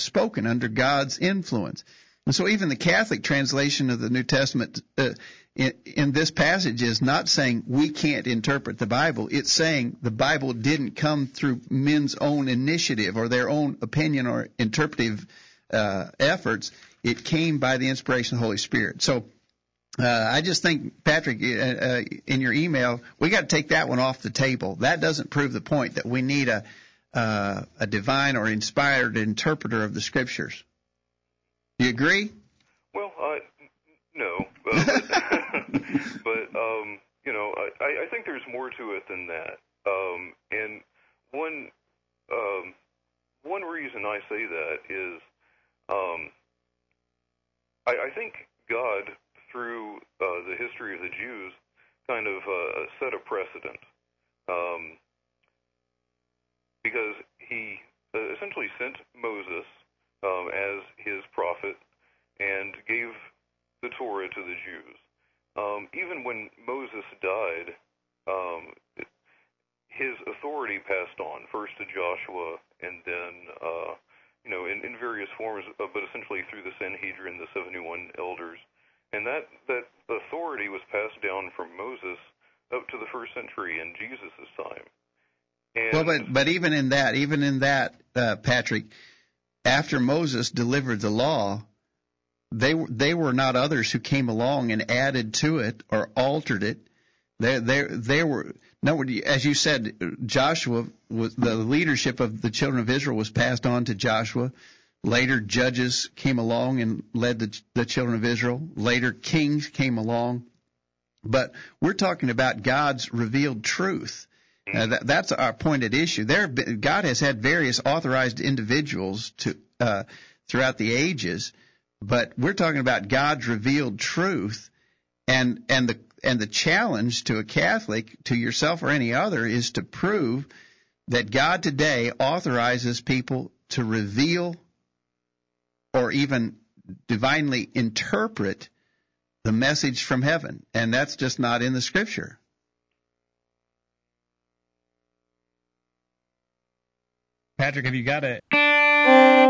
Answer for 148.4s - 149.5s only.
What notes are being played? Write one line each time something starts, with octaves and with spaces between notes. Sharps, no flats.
D4
C4